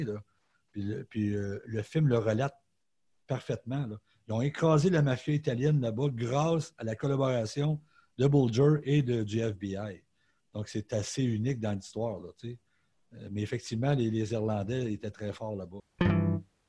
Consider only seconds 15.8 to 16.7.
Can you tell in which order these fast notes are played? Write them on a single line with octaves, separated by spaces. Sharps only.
F3 G2 E3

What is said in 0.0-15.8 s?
Là. Puis, le, euh, film le relate parfaitement. Ils ont écrasé la mafia italienne là-bas grâce à la collaboration de Bulger et du FBI. Donc, c'est assez unique dans l'histoire. là. Euh, Mais effectivement, les, Irlandais étaient très forts là-bas.